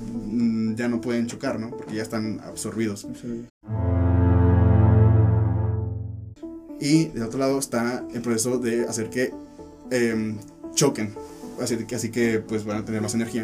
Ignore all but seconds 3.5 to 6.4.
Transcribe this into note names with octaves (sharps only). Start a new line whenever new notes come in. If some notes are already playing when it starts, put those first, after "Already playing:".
F2 A2